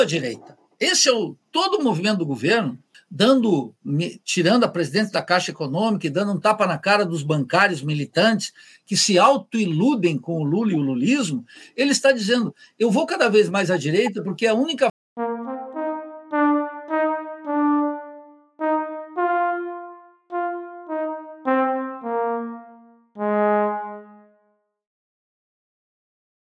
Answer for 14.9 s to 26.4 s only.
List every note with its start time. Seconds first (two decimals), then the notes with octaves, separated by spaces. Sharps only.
15.17 A#3
15.47 C4
15.75 D#4
16.32 D4
16.89 D#4
17.46 D4
18.61 D#4
19.17 F4
20.32 F4
20.89 D#4
21.47 C4
22.03 A#3
23.18 G#3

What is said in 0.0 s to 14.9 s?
direita. Esse é o todo o movimento do governo, dando, tirando a presidente da Caixa Econômica e dando um tapa na cara dos bancários militantes que se autoiludem com o Lula e o lulismo, ele está dizendo: eu vou cada vez mais à direita porque é a única